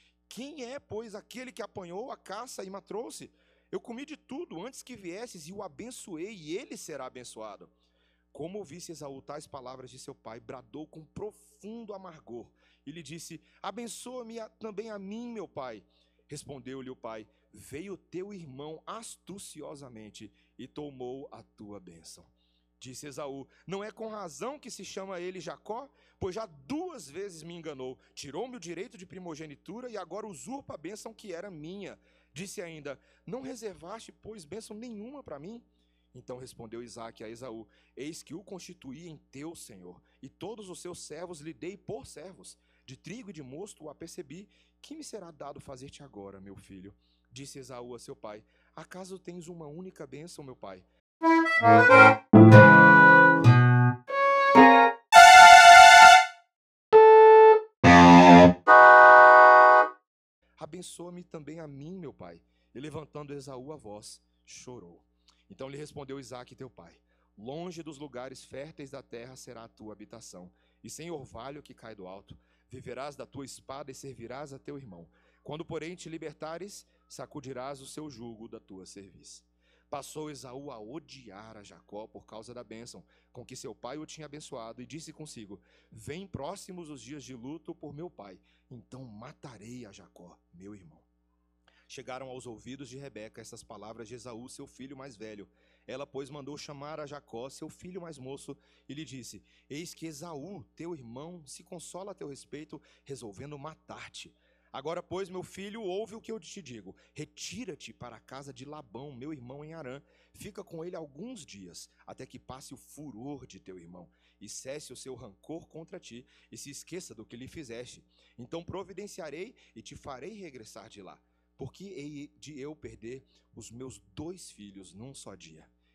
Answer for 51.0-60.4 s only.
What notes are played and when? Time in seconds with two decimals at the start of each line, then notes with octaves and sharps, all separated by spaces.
51.23 E4
51.45 E5
51.62 A2 A#3
51.77 B4
51.89 A2 C#4 A#4 C5 G5
52.33 A2 F3 E4
52.52 C#3 E3 G#3 B4 C5
53.44 B2
54.11 C#5
54.55 C4 G#4 A#4 F5 G#5 A#5
55.12 F5 F#5 A5
56.93 A4
57.84 F2
58.67 D#4 F#4 G#4 B4